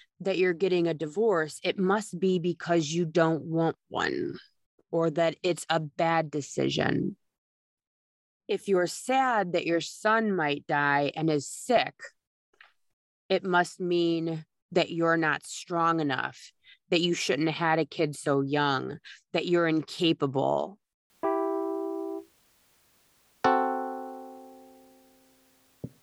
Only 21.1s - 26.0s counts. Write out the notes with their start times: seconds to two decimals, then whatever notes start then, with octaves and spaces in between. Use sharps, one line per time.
21.23 E4 G4
23.44 C4 F#4 A4 F#5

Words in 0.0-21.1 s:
that you're getting a divorce, it must be because you don't want one or that it's a bad decision. If you're sad that your son might die and is sick, it must mean that you're not strong enough, that you shouldn't have had a kid so young, that you're incapable,